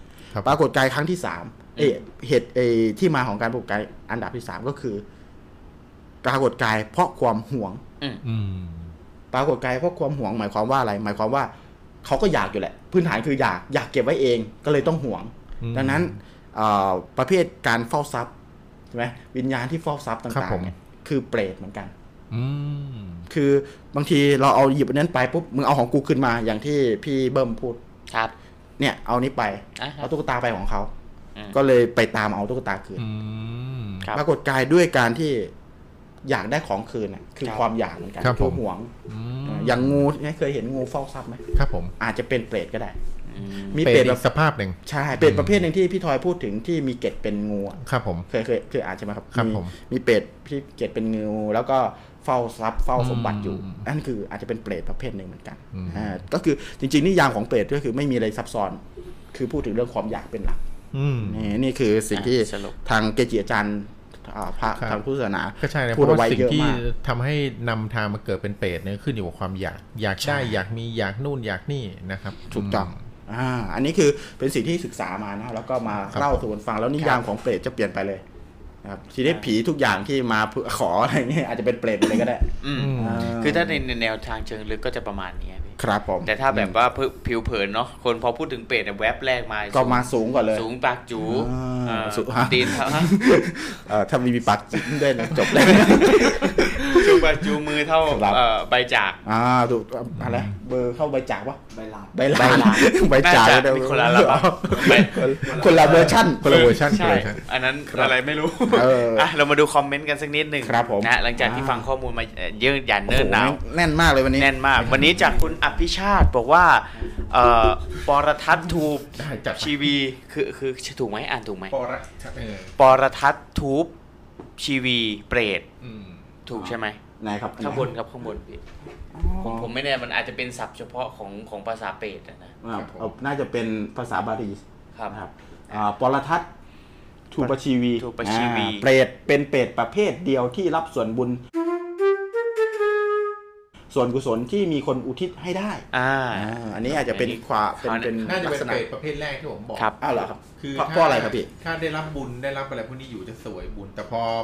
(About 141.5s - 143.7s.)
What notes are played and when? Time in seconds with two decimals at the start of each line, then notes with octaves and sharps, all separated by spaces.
141.54 E4
141.66 F4
141.99 G4
142.33 A#4
142.57 A4
142.73 A4
142.78 G#4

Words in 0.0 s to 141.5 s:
ครับปรากฏกายครั้งที่สามเอยเหตุเอยที่มาของการปรากฏกายอันดับที่สามก็คือปรากฏกายเพราะความหวงอืมปรากฏกายเพราะความหวง หมายความว่าอะไร หมายความว่าเขาก็อยากอยู่แหละ พื้นฐานคืออยากอยากเก็บไว้เองก็เลยต้องหวงอืมดังนั้นเอ่อประเภทการเฝ้าทรัพย์ใช่ไหมวิญญาณที่เฝ้าทรัพย์ครับต่างผมๆเนี่ยคือเปรตเหมือนกันอืมคือบางทีเราเอาหยิบอันนั้นไปปุ๊บมึงเอาของกูขึ้นมาอย่างที่พี่เบิ้มพูดครับเนี่ย เอานี้ไปอ่าฮะเอาตุ๊กตาไปของเขาอืมก็เลยไปตามเอาตุ๊กตาคืนอืมครับปรากฏกายด้วยการที่อยากได้ของคืนน่ะคือครับความอยากเหมือนกันครับคืผอมหวงอืมอย่างงูเนี่ยเคยเห็นงูเฝ้าทรัพย์ไหมครับผมอาจจะเป็นเปรตก็ได้อืมมีเป็เปรนตอีแบกบสภาพหนึ่งใช่เปรตประเภทหนึ่งที่พี่ทอยพูดถึงที่มีเกล็ดเป็นงูอะครับผมเคยเคยเคยอ่านใช่ไหมครับครับผมมีเปรตที่เกล็ดเป็นงูแล้วก็เฝ้าทรัพย์เฝ้าสมบัติอยู่อืมนั่นคืออาจจะเป็นเปรตประเภทหนึ่งเหมือนกันอืมอ่าก็คือจริง ๆ นิยามของเปรตก็คือไม่มีอะไรซับซ้อนคือพูดถึงเรื่องความอยากเป็นหลักอืมนี่นี่คือสิ่งที่อะสรุปทางเกจิอาจารย์อ่าพระครับทางพุทธศาสนาก็ใช่นะเพพูดราะเอาว่าไว้สิ่งเยอะที่มากทำให้นำทางมาเกิดเป็นเปรตเนี่ยขึ้นอยู่กับความอยาก อยากได้อยากมีอยากนู่นอยากนี่นะครับ ถูกต้องอ่าอันนี้คือเป็นสิ่งที่ศึกษามานะแล้วก็มาครับเล่าสู่กันฟังแล้วนิยามของเปรตจะเปลี่ยนไปเลยนะครับทีนี้ผีทุกอย่างที่มาเพื่อขออะไรเงี้ยอาจจะเป็นเปรตไปเลยก็ได้อืมอ่าคือถ้าในในแนวทางเชิงลึกก็จะประมาณนี้พี่ ครับผมแต่ถ้าแบบว่าผิวเผินเนาะคนพอพูดถึงเปรตเนี่ยแวบแรกมาก็มาสูงก่อนเลย สูงปากจูอ่าเอ่อสูงตีนเท่าฮะเอ่อถ้ามีมีปากจิ้มด้วยนะจบเลยสูงปากจูมือเท่าครับเอ่อใบจาก อ่าถูกอะไรเบอร์เข้าใบจากวะใบลานใบลานใบจากน่าจะเดี๋ยวมีคนละระดับใบคนละเวอร์ชั่นคนละเวอร์ชันใช่คนละเวอร์ชันอันนั้นอะไรไม่รู้เอออ่อะเรามาดูคอมเมนต์กันสักนิดหนึ่งครับผมนะหลังจากที่อ่าฟังข้อมูลมาเอ่อเยอะหยันโอ้เนิ่โหนหนาวแน่นมากเลยวันนี้แน่นมาก วันนี้จากคุณอภิชาติบอกว่าเอ่อปรทัศน์ทูบได้จัดไปชีวีคือคือถูกไหมอ่านถูกไหมปอระเออปรทัศน์ทูบชีวีเปรตอืมถูกใช่ไหมไหนครับข้างบนครับข้างบนพี่ผมผมไม่แน่มันอาจจะเป็นศัพท์เฉพาะของของภาษาเปรตอะนะอ่าเอาน่าจะเป็นภาษาบาลีครับนะครับอ่าปรทัศน์ทูทูปชีวีทูปชีวีอ่าเปรตเป็นเปรตประเภทเดียวที่รับส่วนบุญ